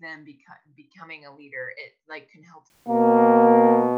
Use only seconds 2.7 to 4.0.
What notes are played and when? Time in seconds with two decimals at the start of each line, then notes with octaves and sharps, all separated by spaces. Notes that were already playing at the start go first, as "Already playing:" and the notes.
2.89 B2 A#3